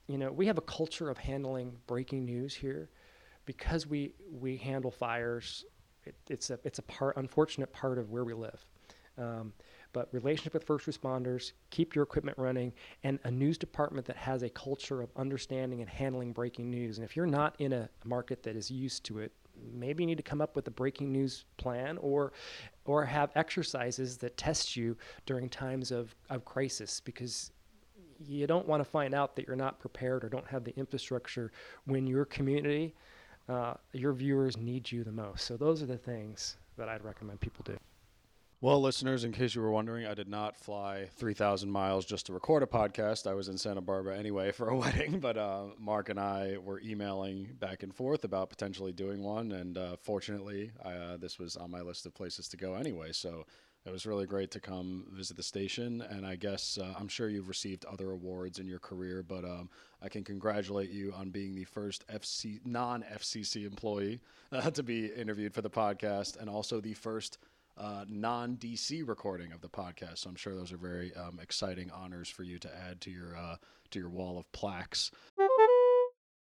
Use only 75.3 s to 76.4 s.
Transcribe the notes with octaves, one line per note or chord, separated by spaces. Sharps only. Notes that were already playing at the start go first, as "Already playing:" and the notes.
G4
C5
A4
B4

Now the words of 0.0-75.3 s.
You know we have a culture of handling breaking news here. Because we we handle fires it, it's a it's a part unfortunate part of where we live. Um, but relationship with first responders, keep your equipment running, and a news department that has a culture of understanding and handling breaking news. And if you're not in a market that is used to it, maybe you need to come up with a breaking news plan or or have exercises that test you during times of, of crisis because you don't want to find out that you're not prepared or don't have the infrastructure when your community uh, your viewers need you the most so those are the things that i'd recommend people do well, listeners, in case you were wondering, I did not fly 3,000 miles just to record a podcast. I was in Santa Barbara anyway for a wedding, but uh, Mark and I were emailing back and forth about potentially doing one. And uh, fortunately, uh, this was on my list of places to go anyway. So it was really great to come visit the station. And I guess uh, I'm sure you've received other awards in your career, but um, I can congratulate you on being the first FC non FCC employee uh, to be interviewed for the podcast and also the first uh, non DC recording of the podcast. So I'm sure those are very um, exciting honors for you to add to your uh, to your wall of plaques.